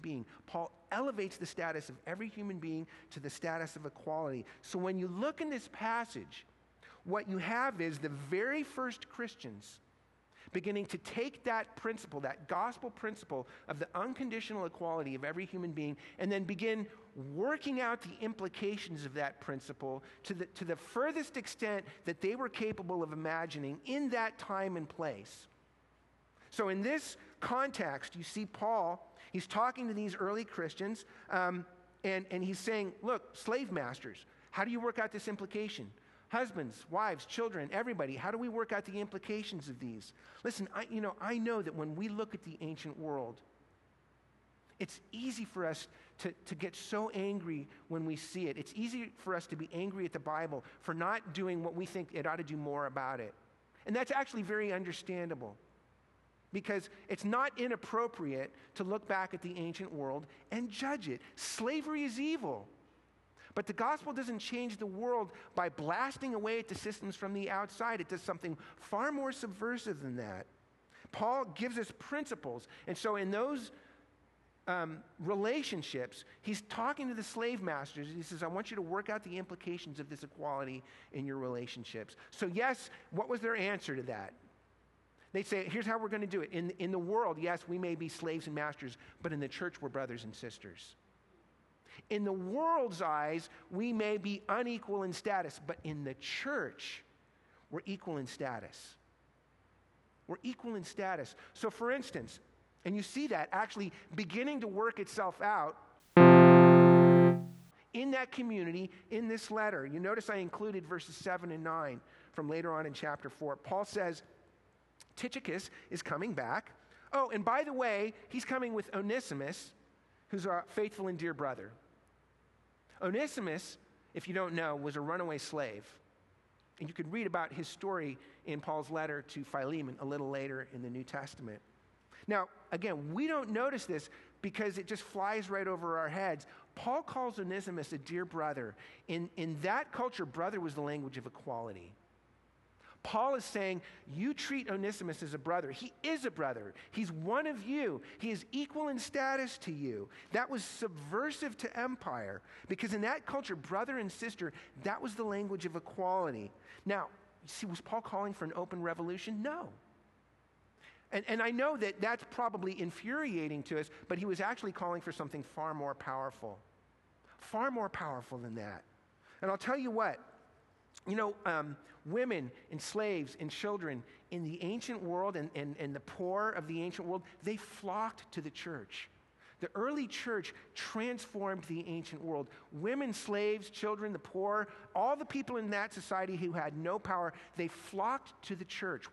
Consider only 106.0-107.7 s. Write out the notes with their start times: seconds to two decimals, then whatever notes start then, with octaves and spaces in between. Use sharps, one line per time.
106.17 C3 F3